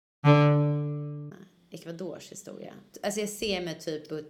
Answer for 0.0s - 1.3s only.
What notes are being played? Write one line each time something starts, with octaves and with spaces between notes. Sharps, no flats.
D3